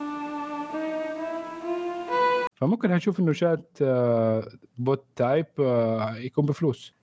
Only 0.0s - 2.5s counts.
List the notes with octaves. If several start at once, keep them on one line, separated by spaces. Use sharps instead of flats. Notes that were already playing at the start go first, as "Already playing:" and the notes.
Already playing: D4
D#4
E4
F4
B4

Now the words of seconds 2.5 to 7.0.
فممكن حنشوف إنه شات آه، bot type آه، يكون بفلوس.